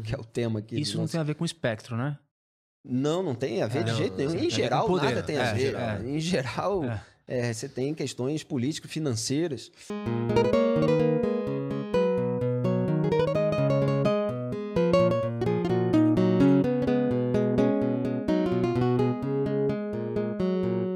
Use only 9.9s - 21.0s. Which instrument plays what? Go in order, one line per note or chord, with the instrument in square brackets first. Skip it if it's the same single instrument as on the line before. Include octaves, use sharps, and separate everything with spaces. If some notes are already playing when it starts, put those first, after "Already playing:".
Already playing: [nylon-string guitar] G#3
A#2
G#3
A#4
B4
A#3 C#5
D#3
C#5
B4
A#3
G#3
C#3
G#3
F#3 B4
B2
B2
F#3 C#5
D#3
G#4
D#3 A#4
B4
C#5
G#3 D#5
D#5
C#3
C#5
G#3
C#5
G#3 D#5
B2
G#3
F3 B4
C#5
A#2
C#5
A#2
F#4
F3 G#4
F4
A#2 F#4
A#2 D#4
F#3 D#4
C#3 C#4
C#3 B3
C#4
G#3 B3
B2
G#3
G#3 C#4
B2
G#3
F#3 D#4
F4
B2
F4
B2
F#4
G#3 G#4
C#3
G#3
G#3
A#2
G#3
F#3
A#2